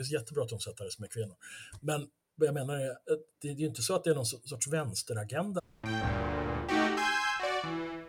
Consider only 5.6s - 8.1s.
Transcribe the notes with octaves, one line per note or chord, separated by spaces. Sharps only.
A2 G5
G1 D2 G2 A#2
A3 D#4 F#4 G4
G#5 C6 E6 G6
F#4 D5
E3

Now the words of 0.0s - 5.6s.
finns jättebra tonsättare som är kvinnor. Men jag menar är, det är ju inte så att det är någon sorts vänsteragenda